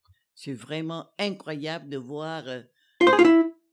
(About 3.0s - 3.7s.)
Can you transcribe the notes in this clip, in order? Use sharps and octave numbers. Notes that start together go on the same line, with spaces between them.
F4
C5
G#4
F4
E4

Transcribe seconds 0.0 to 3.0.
C'est vraiment incroyable de voir euh,